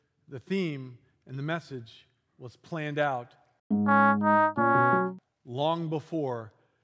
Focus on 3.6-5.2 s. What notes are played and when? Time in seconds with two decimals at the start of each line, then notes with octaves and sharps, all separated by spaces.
3.71 G#2
3.87 C#4
4.23 D#4
4.57 A#2 C#4
4.75 B2
4.93 F#3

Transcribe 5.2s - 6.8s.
long before